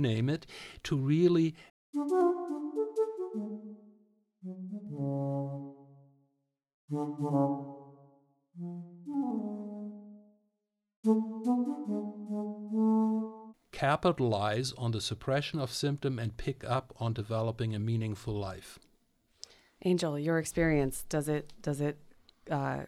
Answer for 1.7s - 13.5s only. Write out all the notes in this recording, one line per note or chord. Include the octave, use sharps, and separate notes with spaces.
D4
F#4
F4
D4
A4
A4
F#4
A3
G#3
F#3
G#3
D3
C#3
D3
D3
C#3
F3
D4
C#4
B3
A3
G#3
A3
B3
D4
G#3
G#3
A3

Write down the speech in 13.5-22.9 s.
capitalize on the suppression of symptom and pick up on developing a meaningful life. Angel, your experience does it does it uh,